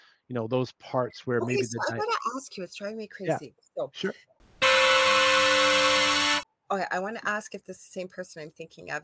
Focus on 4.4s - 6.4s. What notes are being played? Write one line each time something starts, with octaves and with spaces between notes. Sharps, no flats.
D4 B4 C5 C#6 E6 F#6